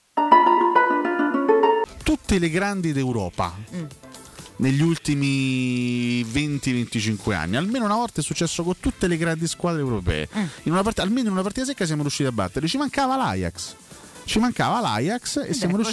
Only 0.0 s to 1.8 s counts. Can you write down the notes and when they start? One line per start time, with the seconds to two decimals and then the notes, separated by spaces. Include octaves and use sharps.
0.17 D4 A#5
0.31 F4 B5
0.46 F4 A#5
0.61 F4
0.75 B4 B5
0.90 D4
1.05 F4
1.19 D4
1.34 C#4
1.48 A4
1.63 A4 A#5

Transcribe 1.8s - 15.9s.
tutte le grandi d'Europa. Mm. Negli ultimi 20-25 anni, almeno una volta è successo con tutte le grandi squadre europee. Mm. In una part- almeno in una partita secca siamo riusciti a battere. Ci mancava l'Ajax. Ci mancava l'Ajax e siamo eccoci.